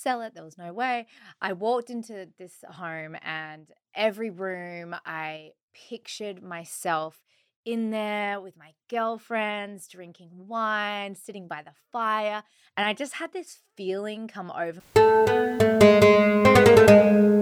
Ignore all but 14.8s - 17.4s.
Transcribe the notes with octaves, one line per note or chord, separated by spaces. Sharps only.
A3
B3
A3
G#3
G#3
C4
B3
A#3
A3
G#3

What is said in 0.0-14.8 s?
sell it. There was no way. I walked into this home and every room I pictured myself in there with my girlfriends, drinking wine, sitting by the fire. And I just had this feeling come over